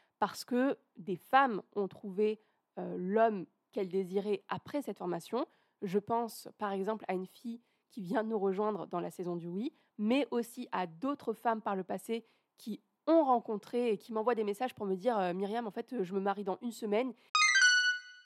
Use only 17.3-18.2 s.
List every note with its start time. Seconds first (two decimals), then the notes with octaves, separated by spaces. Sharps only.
17.35 D#6
17.42 C7
17.48 B6
17.55 G6
17.61 F#6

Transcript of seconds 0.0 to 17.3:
parce que des femmes ont trouvé euh, l'homme qu'elles désiraient après cette formation. Je pense par exemple à une fille qui vient nous rejoindre dans la saison du oui, mais aussi à d'autres femmes par le passé qui ont rencontré et qui m'envoient des messages pour me dire euh, Myriam, en fait, je me marie dans une semaine